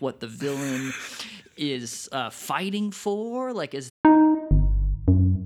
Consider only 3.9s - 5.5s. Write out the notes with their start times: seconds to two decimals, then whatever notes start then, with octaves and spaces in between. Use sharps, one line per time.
4.05 D#4
4.51 G1
5.08 F#2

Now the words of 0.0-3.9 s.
what the villain is uh, fighting for? Like, is